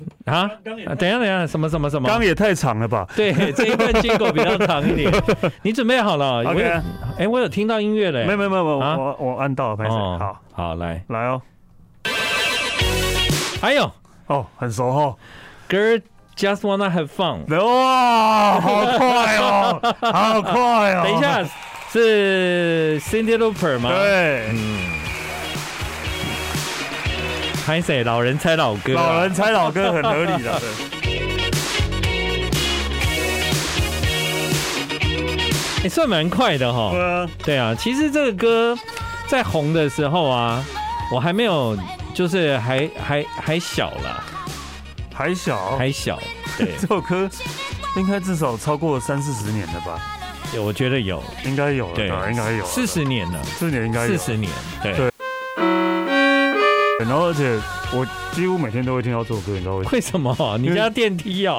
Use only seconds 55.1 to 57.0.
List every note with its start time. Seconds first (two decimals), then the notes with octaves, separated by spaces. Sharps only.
55.21 C5
55.57 F#3 E4
56.09 C#4 G5
56.55 G#4 D5